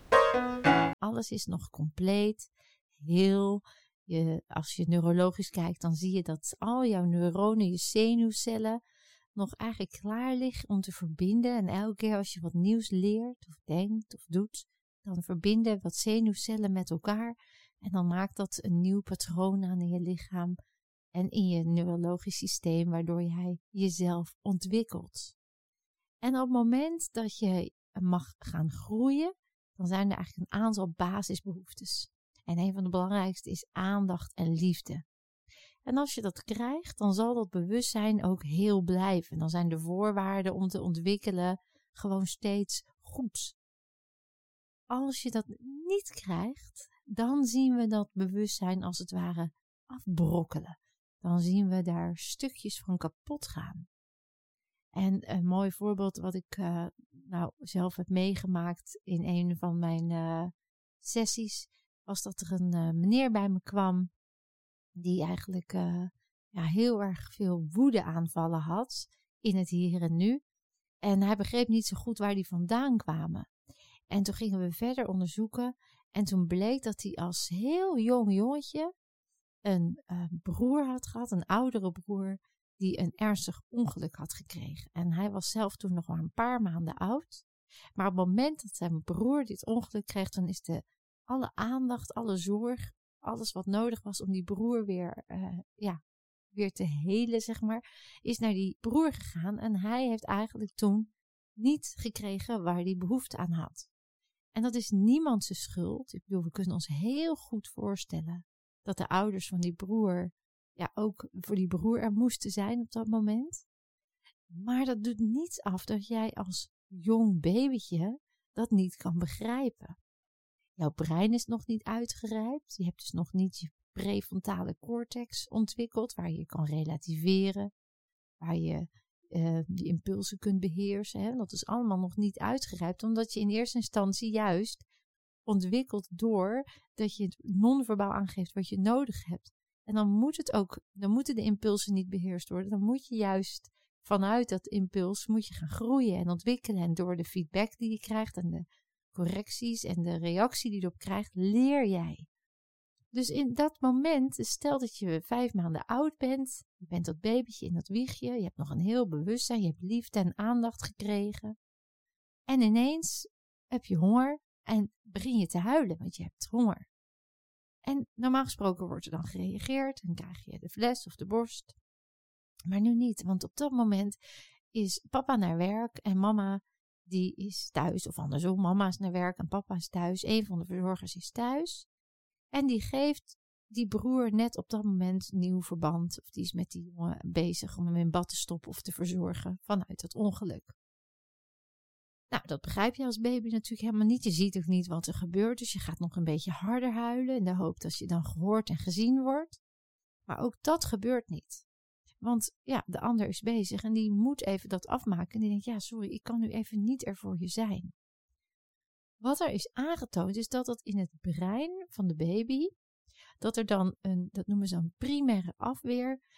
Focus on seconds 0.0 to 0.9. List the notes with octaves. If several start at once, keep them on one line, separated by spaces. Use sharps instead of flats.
A#4 C5 C#5 D#5
B3
A1 E3 C#4 F#5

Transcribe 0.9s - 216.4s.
Alles is nog compleet, heel. Je, als je neurologisch kijkt, dan zie je dat al jouw neuronen, je zenuwcellen, nog eigenlijk klaar liggen om te verbinden. En elke keer als je wat nieuws leert, of denkt, of doet, dan verbinden wat zenuwcellen met elkaar. En dan maakt dat een nieuw patroon aan in je lichaam en in je neurologisch systeem, waardoor jij jezelf ontwikkelt. En op het moment dat je mag gaan groeien, dan zijn er eigenlijk een aantal basisbehoeftes. En een van de belangrijkste is aandacht en liefde. En als je dat krijgt, dan zal dat bewustzijn ook heel blijven. Dan zijn de voorwaarden om te ontwikkelen gewoon steeds goed. Als je dat niet krijgt, dan zien we dat bewustzijn als het ware afbrokkelen. Dan zien we daar stukjes van kapot gaan. En een mooi voorbeeld wat ik uh, nou zelf heb meegemaakt in een van mijn uh, sessies, was dat er een uh, meneer bij me kwam die eigenlijk ja, heel erg veel woedeaanvallen had in het hier en nu. En hij begreep niet zo goed waar die vandaan kwamen. En toen gingen we verder onderzoeken. En toen bleek dat hij als heel jong jongetje een broer had gehad, een oudere broer, die een ernstig ongeluk had gekregen. En hij was zelf toen nog maar een paar maanden oud. Maar op het moment dat zijn broer dit ongeluk kreeg, dan is de, alle aandacht, alle zorg, alles wat nodig was om die broer weer, uh, ja, weer te helen, zeg maar, is naar die broer gegaan. En hij heeft eigenlijk toen niet gekregen waar hij behoefte aan had. En dat is niemand zijn schuld. Ik bedoel, we kunnen ons heel goed voorstellen dat de ouders van die broer ja, ook voor die broer er moesten zijn op dat moment. Maar dat doet niets af dat jij als jong babytje dat niet kan begrijpen. Jouw brein is nog niet uitgerijpt. Je hebt dus nog niet je prefrontale cortex ontwikkeld, waar je kan relativeren, waar je die impulsen kunt beheersen. Hè? Dat is allemaal nog niet uitgerijpt, omdat je in eerste instantie juist ontwikkelt door dat je het non-verbaal aangeeft wat je nodig hebt. En dan moet het ook, dan moeten de impulsen niet beheerst worden. Dan moet je juist vanuit dat impuls moet je gaan groeien en ontwikkelen. En door de feedback die je krijgt en de correcties en de reactie die je erop krijgt, leer jij. Dus in dat moment, stel dat je vijf maanden oud bent, je bent dat babytje in dat wiegje, je hebt nog een heel bewustzijn, je hebt liefde en aandacht gekregen. En ineens heb je honger en begin je te huilen, want je hebt honger. En normaal gesproken wordt er dan gereageerd en krijg je de fles of de borst. Maar nu niet, want op dat moment is papa naar werk en mama die is thuis. Of andersom, mama is naar werk en papa is thuis. Een van de verzorgers is thuis. En die geeft die broer net op dat moment nieuw verband, of die is met die jongen bezig om hem in bad te stoppen of te verzorgen vanuit het ongeluk. Nou, dat begrijp je als baby natuurlijk helemaal niet. Je ziet ook niet wat er gebeurt, dus je gaat nog een beetje harder huilen in de hoop dat je dan gehoord en gezien wordt. Maar ook dat gebeurt niet. Want ja, de ander is bezig en die moet even dat afmaken. En die denkt, ja, sorry, ik kan nu even niet er voor je zijn. Wat er is aangetoond is dat dat in het brein van de baby, dat er dan een, dat noemen ze een primaire afweer,